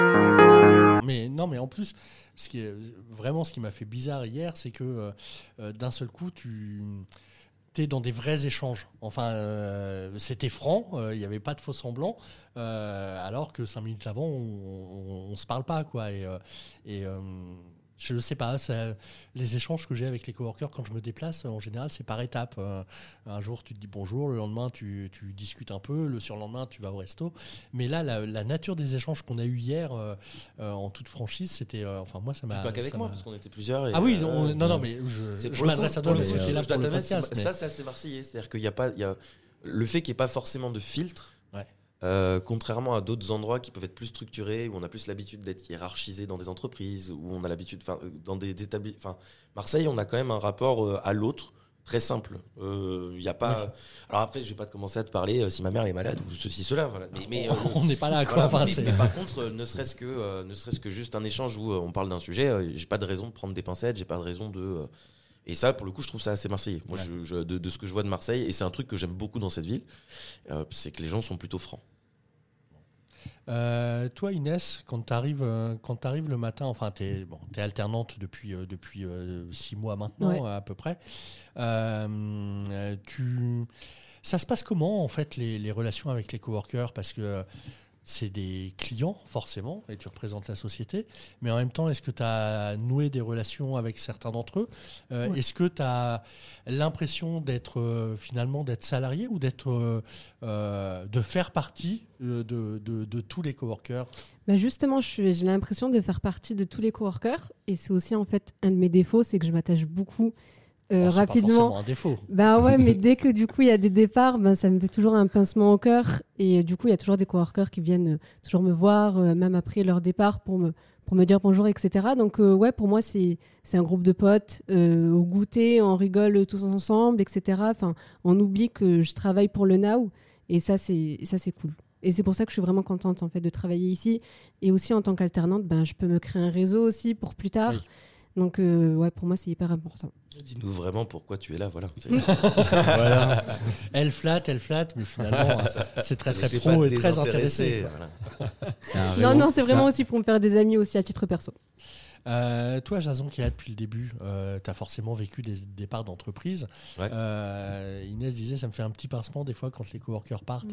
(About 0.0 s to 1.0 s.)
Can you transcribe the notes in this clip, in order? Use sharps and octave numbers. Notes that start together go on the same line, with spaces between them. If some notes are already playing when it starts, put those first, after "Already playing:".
Already playing: F3 A#4
G#2
F3 G#4
G#2